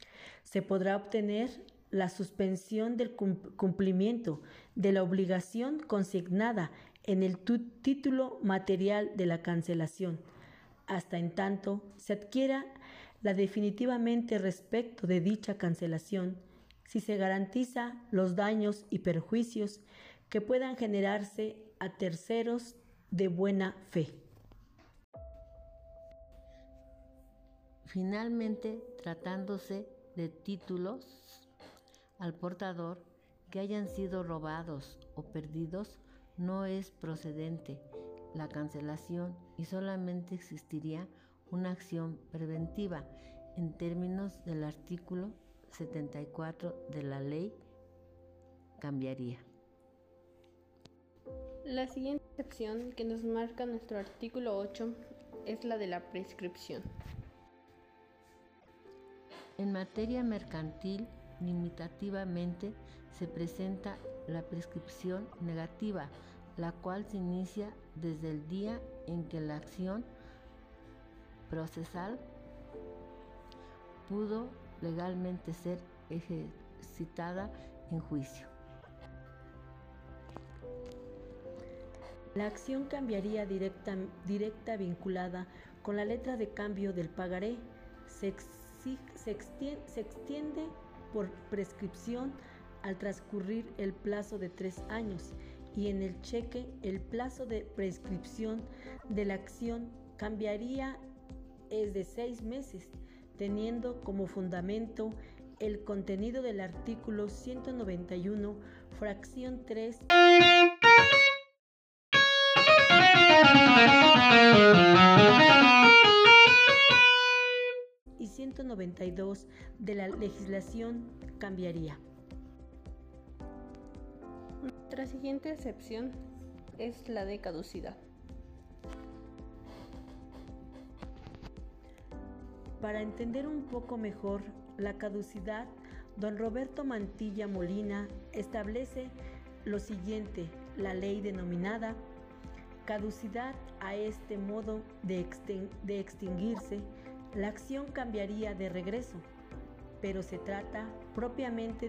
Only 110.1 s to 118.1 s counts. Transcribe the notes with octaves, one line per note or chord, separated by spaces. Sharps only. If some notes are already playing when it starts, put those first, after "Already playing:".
Already playing: F4
F4
A#4
C#5
C#5
C#5
C#5
D#5
C#5
F4
F#4
F4
D#4
C#4
C#4
B3
A#3
C#4
D#4
B3
A#3
G#3
F3
F#3
G#3
B3
D#4
C#4
B3
A#4
G#4
A#4
B4
C#5
B4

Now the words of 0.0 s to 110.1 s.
Se podrá obtener la suspensión del cumplimiento de la obligación consignada en el título material de la cancelación, hasta en tanto se adquiera la definitivamente respecto de dicha cancelación, si se garantiza los daños y perjuicios que puedan generarse a terceros de buena fe. Finalmente, tratándose de títulos al portador que hayan sido robados o perdidos, no es procedente la cancelación y solamente existiría una acción preventiva en términos del artículo 74 de la ley cambiaría. La siguiente excepción que nos marca nuestro artículo 8 es la de la prescripción. En materia mercantil, limitativamente se presenta la prescripción negativa, la cual se inicia desde el día en que la acción procesal pudo legalmente ser ejercitada en juicio. La acción cambiaría directa, directa vinculada con la letra de cambio del pagaré. Se, se, extiende, se extiende por prescripción al transcurrir el plazo de tres años y en el cheque el plazo de prescripción de la acción cambiaría es de seis meses, teniendo como fundamento el contenido del artículo 191, fracción 3